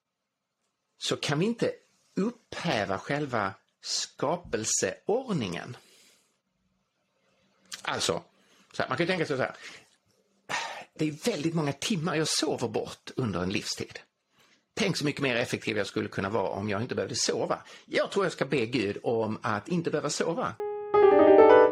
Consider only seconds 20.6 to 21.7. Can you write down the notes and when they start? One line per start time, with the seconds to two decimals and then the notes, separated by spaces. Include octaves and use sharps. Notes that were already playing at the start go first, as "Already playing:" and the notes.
Already playing: G#4
20.94 G#4
21.02 G4
21.11 D4
21.19 D#4
21.27 G4
21.38 A4
21.49 B4